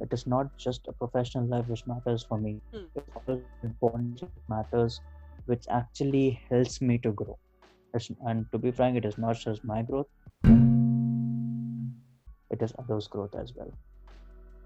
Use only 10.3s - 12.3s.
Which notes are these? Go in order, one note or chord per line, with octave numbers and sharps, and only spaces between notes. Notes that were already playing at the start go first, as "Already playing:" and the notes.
C3 A#3